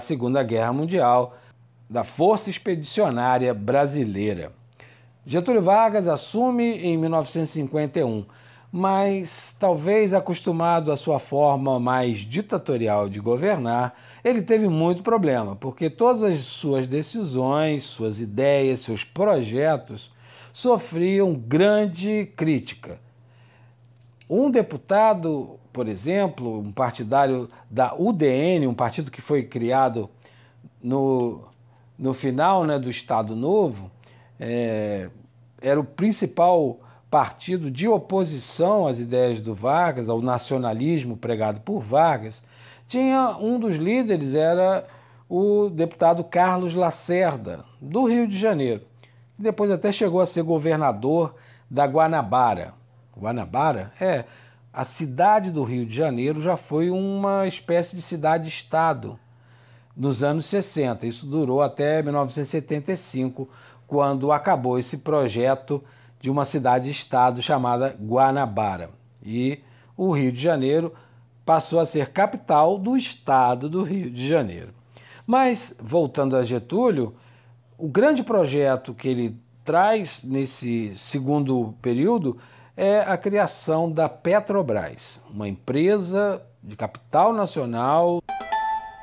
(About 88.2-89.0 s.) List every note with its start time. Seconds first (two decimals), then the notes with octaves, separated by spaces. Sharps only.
88.29 G5
88.40 E5
88.52 A5